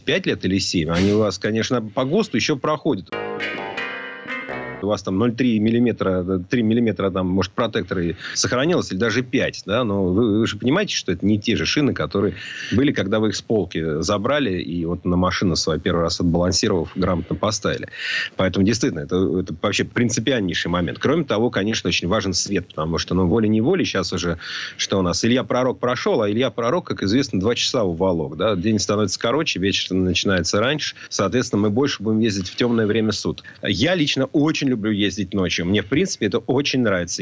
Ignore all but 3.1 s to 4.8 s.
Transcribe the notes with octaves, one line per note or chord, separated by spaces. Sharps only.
G#1 G#2 G#3 A#4
D#4 F4 G#4 B4 C#5 D5
G1 G2
G3 A#3 C4 A#4 B4 D#5
B3 C4 C5
C2 B2 F#4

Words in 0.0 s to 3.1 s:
Пять лет или семь? Они у вас, конечно, по ГОСТу еще проходят.